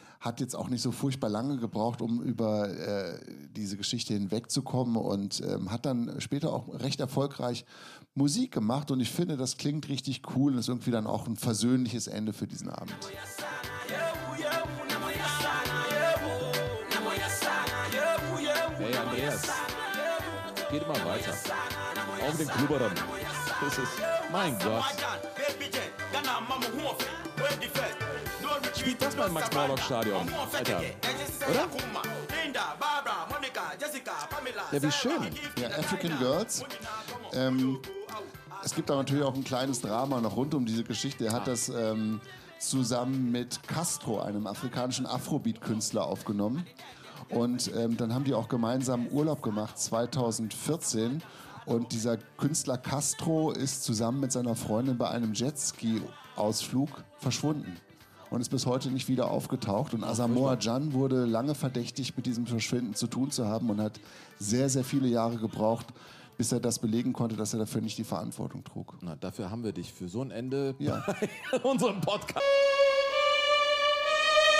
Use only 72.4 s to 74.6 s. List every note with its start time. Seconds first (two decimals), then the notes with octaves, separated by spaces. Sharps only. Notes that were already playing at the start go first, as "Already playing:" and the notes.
Already playing: C#5
73.12 D5
74.04 D#5